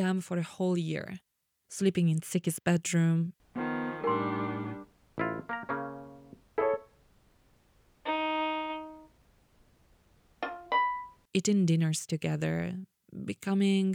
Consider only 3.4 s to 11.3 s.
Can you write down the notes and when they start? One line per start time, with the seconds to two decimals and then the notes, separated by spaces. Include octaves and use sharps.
3.56 D#3 F3 B3 B4
4.04 A2 G3 D4 D#4 A#4 G#5 C6
5.18 A1 E4 F4
5.49 A#3 A#4 A#5
5.69 C#3 A#3 C#4
6.58 E4 G#4 A4 C#5
8.06 D#4
10.43 F4
10.72 B5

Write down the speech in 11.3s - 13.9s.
eating dinners together, becoming